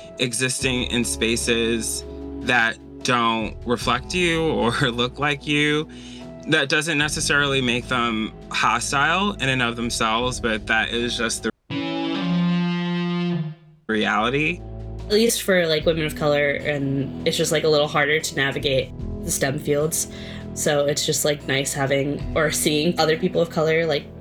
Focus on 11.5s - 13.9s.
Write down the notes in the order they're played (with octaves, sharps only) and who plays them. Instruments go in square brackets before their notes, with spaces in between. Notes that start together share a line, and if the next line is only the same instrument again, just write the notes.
[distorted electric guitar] E3 [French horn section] C#4
[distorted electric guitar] G3
F3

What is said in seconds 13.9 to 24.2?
reality. At least for like women of color, and it's just like a little harder to navigate the STEM fields. So it's just like nice having or seeing other people of color like